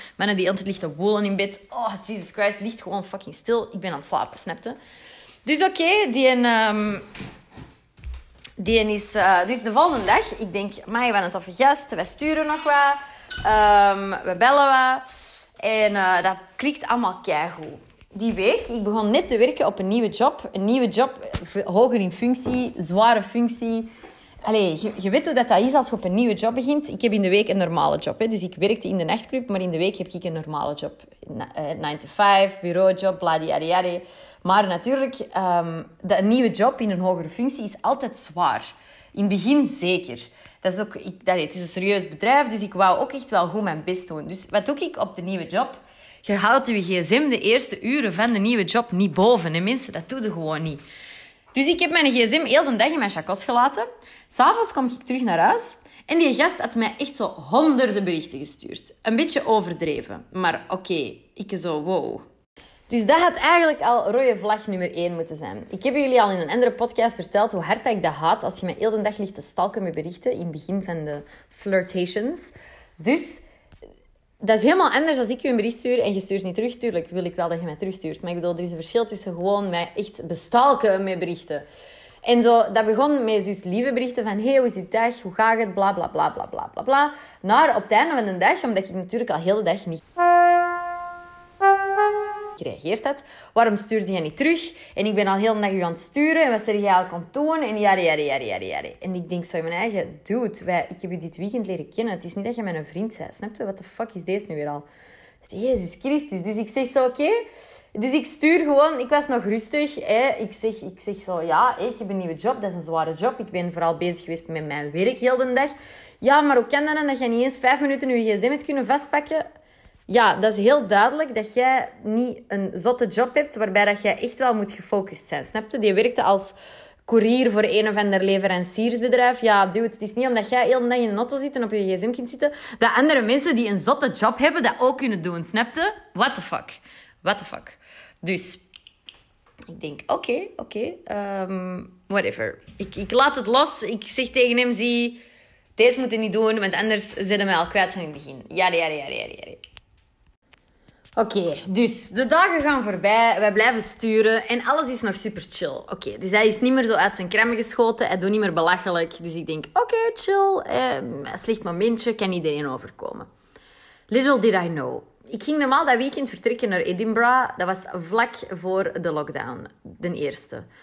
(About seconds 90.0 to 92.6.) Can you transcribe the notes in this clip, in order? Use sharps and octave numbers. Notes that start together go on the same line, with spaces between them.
F4
G4
G#4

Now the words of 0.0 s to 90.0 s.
Mannen die altijd te woelen in bed. Oh, Jesus Christ. Ligt gewoon fucking stil. Ik ben aan het slapen, snapte? Dus oké, die... Um, die is... Uh, dus de volgende dag, ik denk, maar wat een toffe gast. Wij sturen nog wat. Um, we bellen wat. En uh, dat klikt allemaal keigoed die week, ik begon net te werken op een nieuwe job. Een nieuwe job, hoger in functie, zware functie. Allee, je, weet hoe dat, dat is als je op een nieuwe job begint. Ik heb in de week een normale job. Hè. Dus ik werkte in de nachtclub, maar in de week heb ik een normale job. 9 eh, to 5, bureaujob, bladiyadiyadi. Maar natuurlijk, de, een nieuwe job in een hogere functie is altijd zwaar. In het begin zeker. Dat is ook, ik, dat, het is een serieus bedrijf, dus ik wou ook echt wel goed mijn best doen. Dus wat doe ik op de nieuwe job? Je houdt je gsm de eerste uren van de nieuwe job niet boven. Hè, mensen, dat doe je gewoon niet. Dus ik heb mijn gsm heel de dag in mijn chakos gelaten. S'avonds kom ik terug naar huis. En die gast had mij echt zo honderden berichten gestuurd. Een beetje overdreven. Maar oké, ik zo, wow. Dus dat had eigenlijk al rode vlag nummer 1 moeten zijn. Ik heb jullie al in een andere podcast verteld hoe hard ik dat haat als je me heel de dag ligt te stalken met berichten in het begin van de flirtations. Dus dat is helemaal anders als ik je een bericht stuur en je stuurt niet terug. Tuurlijk wil ik wel dat je mij terugstuurt. Maar ik bedoel, er is een verschil tussen gewoon mij echt bestalken met berichten. En zo, dat begon met dus lieve berichten van... Hey, hoe is je dag? Hoe gaat het? Bla, bla, bla, bla, bla, bla, bla. Naar op het einde van de dag, omdat ik natuurlijk al heel de dag niet